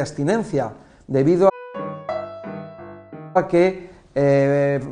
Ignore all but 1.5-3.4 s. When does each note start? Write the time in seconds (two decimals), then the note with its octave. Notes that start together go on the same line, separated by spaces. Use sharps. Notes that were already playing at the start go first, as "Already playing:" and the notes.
Already playing: B4
1.74 G2 D#3 C#5
2.08 G1 E5
2.44 G2 D#3
2.78 G1
3.13 D#3